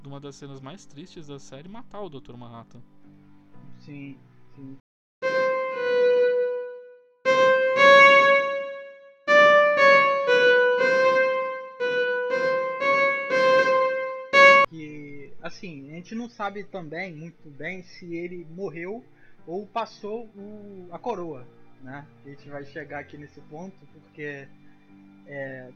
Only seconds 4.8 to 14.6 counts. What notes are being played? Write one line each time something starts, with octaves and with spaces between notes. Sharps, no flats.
C5
B4
C5
C#5
D5
C#5
B4
C5
B4
C5
C#5
C5
C#5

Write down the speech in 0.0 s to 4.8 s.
numa das cenas mais tristes da série, matar o Dr. Manhattan. Sim, sim.